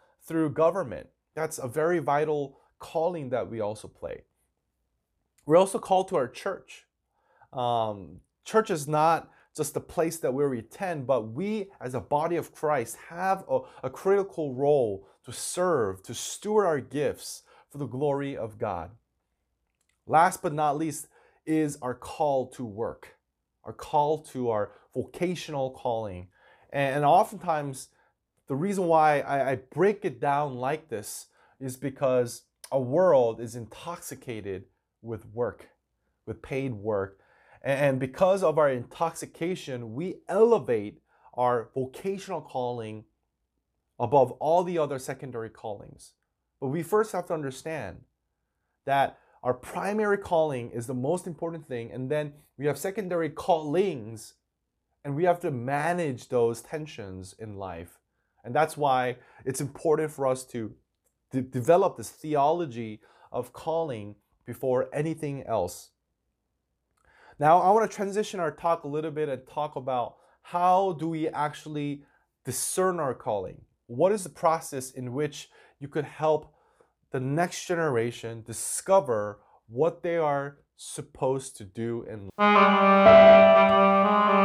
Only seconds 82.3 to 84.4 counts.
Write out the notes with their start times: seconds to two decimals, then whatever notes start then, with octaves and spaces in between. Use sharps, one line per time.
82.40 G#3
82.56 G3
82.73 G3
83.06 E5
83.55 G3
83.70 G3
84.04 G#3
84.28 G3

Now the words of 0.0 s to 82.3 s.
through government. That's a very vital calling that we also play. We're also called to our church. Um, church is not just the place that we attend, but we as a body of Christ have a, a critical role to serve, to steward our gifts for the glory of God. Last but not least is our call to work, our call to our vocational calling. And oftentimes, the reason why I, I break it down like this is because a world is intoxicated with work, with paid work. And because of our intoxication, we elevate our vocational calling above all the other secondary callings. But we first have to understand that our primary calling is the most important thing, and then we have secondary callings, and we have to manage those tensions in life. And that's why it's important for us to de- develop this theology of calling before anything else. Now, I want to transition our talk a little bit and talk about how do we actually discern our calling? What is the process in which you could help the next generation discover what they are supposed to do in